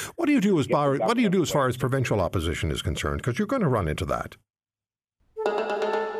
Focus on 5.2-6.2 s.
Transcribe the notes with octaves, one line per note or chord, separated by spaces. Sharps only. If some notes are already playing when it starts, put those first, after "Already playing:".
A4
G#3 G#4
A3
G#3
G#4
G#3 A4
G#3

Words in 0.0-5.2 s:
What do you do as far what do you do as far as provincial opposition is concerned? Because you're going to run into that.